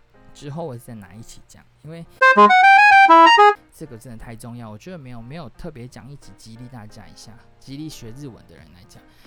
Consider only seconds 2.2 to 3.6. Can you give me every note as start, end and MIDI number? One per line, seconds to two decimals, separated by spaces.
2.22 2.31 72
2.37 2.45 56
2.49 2.61 78
2.63 2.77 79
2.78 2.90 80
2.91 3.05 79
3.09 3.25 64
3.26 3.35 82
3.38 3.49 68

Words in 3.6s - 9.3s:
这个真的太重要。我觉得没有没有特别讲一起激励大家一下，激励学日文的人来讲，